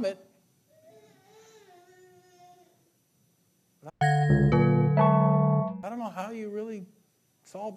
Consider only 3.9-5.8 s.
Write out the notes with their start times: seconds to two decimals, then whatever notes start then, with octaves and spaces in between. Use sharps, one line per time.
4.01 D3 F5 F#5 G#6 A#6
4.29 C#2
4.52 A#2 F#3 B4
4.97 F#3 G#3 E5 A5 C#6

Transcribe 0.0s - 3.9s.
it, but